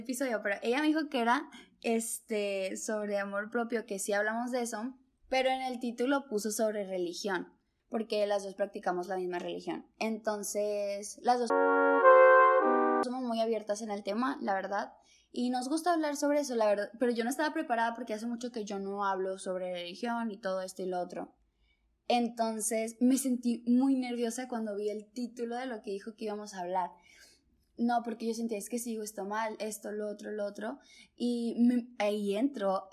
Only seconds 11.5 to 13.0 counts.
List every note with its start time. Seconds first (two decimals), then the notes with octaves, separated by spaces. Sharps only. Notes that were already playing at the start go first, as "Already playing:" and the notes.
Already playing: C#4 F#4 A#4 C#5
12.00 F#4 A4 C5
12.59 B3 D#4 G4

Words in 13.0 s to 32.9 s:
somos muy abiertas en el tema, la verdad, y nos gusta hablar sobre eso, la verdad, pero yo no estaba preparada porque hace mucho que yo no hablo sobre religión y todo esto y lo otro. Entonces me sentí muy nerviosa cuando vi el título de lo que dijo que íbamos a hablar. No, porque yo sentía, es que sigo esto mal, esto, lo otro, lo otro. Y ahí entró